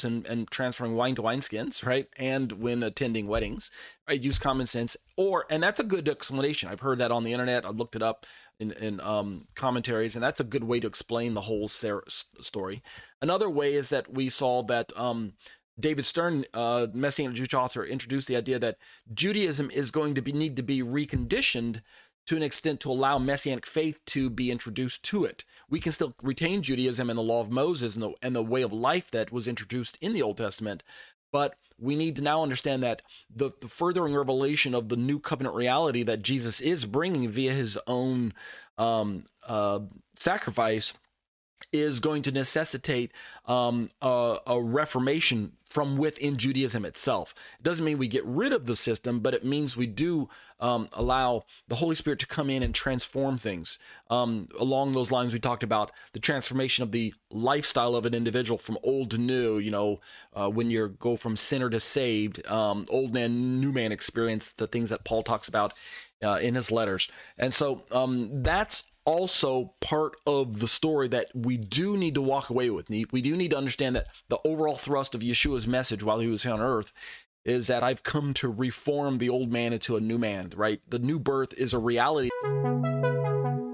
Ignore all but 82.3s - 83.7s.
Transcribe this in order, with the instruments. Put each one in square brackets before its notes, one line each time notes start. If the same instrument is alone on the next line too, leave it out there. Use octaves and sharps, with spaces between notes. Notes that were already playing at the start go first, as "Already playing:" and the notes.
Already playing: [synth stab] B4
[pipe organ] C#3 [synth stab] G#4
[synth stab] B3
E5
B4
G#4
B3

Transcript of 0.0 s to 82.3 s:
and, and transferring wine to wineskins, right? And when attending weddings, right? Use common sense. Or, and that's a good explanation. I've heard that on the internet. I looked it up in, in um, commentaries, and that's a good way to explain the whole story. Another way is that we saw that um, David Stern, uh, Messianic Jewish author, introduced the idea that Judaism is going to be need to be reconditioned to an extent to allow messianic faith to be introduced to it. We can still retain Judaism and the law of Moses and the, and the way of life that was introduced in the Old Testament, but we need to now understand that the, the furthering revelation of the new covenant reality that Jesus is bringing via his own um, uh, sacrifice is going to necessitate um, a, a, reformation from within Judaism itself. It doesn't mean we get rid of the system, but it means we do um, allow the Holy Spirit to come in and transform things. Um, along those lines, we talked about the transformation of the lifestyle of an individual from old to new. You know, uh, when you go from sinner to saved, um, old man, new man experience, the things that Paul talks about uh, in his letters. And so um, that's also part of the story that we do need to walk away with. We do need to understand that the overall thrust of Yeshua's message while he was on earth is that I've come to reform the old man into a new man, right? The new birth is a reality